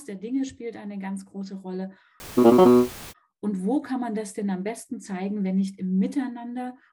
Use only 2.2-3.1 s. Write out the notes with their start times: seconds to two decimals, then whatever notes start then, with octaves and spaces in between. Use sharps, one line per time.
2.37 B2
2.44 A#2
2.51 B2
2.58 F#3
2.65 B2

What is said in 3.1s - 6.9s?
Und wo kann man das denn am besten zeigen, wenn nicht im Miteinander